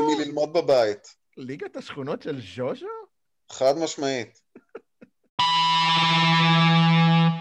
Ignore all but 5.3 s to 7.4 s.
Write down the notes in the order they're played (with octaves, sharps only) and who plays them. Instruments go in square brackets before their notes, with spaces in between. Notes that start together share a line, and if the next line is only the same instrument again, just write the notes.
[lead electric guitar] E3 B5